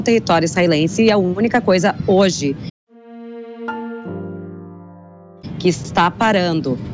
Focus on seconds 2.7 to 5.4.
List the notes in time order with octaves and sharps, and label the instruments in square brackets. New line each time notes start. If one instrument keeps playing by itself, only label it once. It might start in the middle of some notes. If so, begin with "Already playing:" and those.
[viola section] A#3
[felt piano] A5 F6
G2 F3